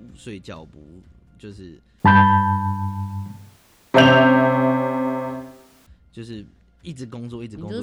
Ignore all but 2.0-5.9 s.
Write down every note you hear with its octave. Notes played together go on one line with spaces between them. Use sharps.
G2 A5 B5 G6
C3 C#4 E5 G6 F7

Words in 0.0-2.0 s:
睡觉，不就是